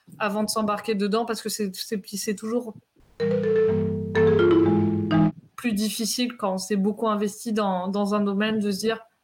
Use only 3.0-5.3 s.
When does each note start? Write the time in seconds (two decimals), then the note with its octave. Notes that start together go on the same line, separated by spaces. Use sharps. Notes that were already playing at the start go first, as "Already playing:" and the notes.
3.20 A2 E3 G3 A#4
3.31 B4
3.44 A4
3.56 A4
3.68 G2 E3 G3 A#3
4.15 G2 E3 G3 A#3 A4
4.27 G#4
4.39 F4
4.51 E4
4.63 G#2 E3 G#3
5.11 E3 G#3 D#4